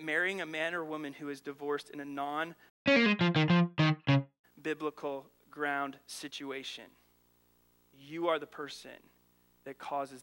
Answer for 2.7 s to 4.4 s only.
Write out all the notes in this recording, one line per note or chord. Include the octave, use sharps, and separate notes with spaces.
C#4
A#3
G#3
F3
D#3
F3
D#3
C#3